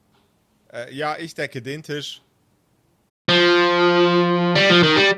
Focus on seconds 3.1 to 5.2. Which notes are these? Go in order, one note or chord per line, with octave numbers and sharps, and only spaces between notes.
F3
G3
F3
D#3
G3